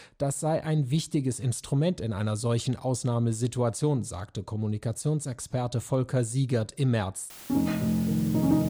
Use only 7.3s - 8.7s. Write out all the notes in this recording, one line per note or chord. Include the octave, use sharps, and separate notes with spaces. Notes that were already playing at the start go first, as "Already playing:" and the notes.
C#4
F1 D#4
F1
D#3
F1 D#4
C#4
D#4